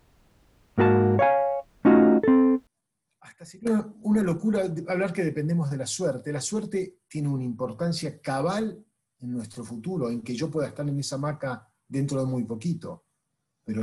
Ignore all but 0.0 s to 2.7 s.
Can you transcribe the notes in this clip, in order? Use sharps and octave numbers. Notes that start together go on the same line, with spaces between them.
G#2 A#3 F#4 G4 A5
C#5 F5 G#5
A3 C#4 D#4 F4 F#4
C4 A4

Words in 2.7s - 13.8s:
hasta sería una locura hablar que dependemos de la suerte. La suerte tiene una importancia cabal en nuestro futuro, en que yo pueda estar en esa hamaca dentro de muy poquito, pero